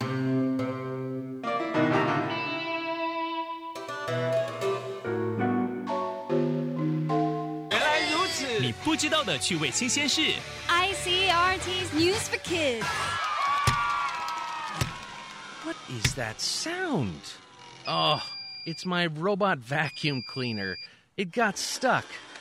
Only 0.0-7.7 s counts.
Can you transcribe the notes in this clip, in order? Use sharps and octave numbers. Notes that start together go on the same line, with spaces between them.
C3
C3
A#3 D5
E4
G#2 B2 D#3 E4
C2 A2 G4 A#5
D3 F4
E4
E4 G4
D4
B2 E3 E4
C#4 G#4
A#2
G3 A3 F4 D5
A2 F#4 A#4
G3 B3 D4 F#4 B4 F#5
C#5 E5 A5 A#5 C#6
D#3 B3 F4 G4 C5 C#5
D#3 D#4
D#4 A4 F5 G5 C6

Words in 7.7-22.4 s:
原来如此。你不知道的趣味新鲜事。ICRT's News for Kids. What is that sound? Oh, it's my robot vacuum cleaner. It got stuck.